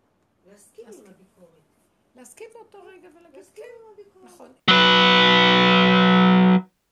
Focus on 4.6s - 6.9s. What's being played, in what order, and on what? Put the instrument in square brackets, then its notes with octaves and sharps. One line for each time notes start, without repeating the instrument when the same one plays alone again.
[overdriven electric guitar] F#3 B4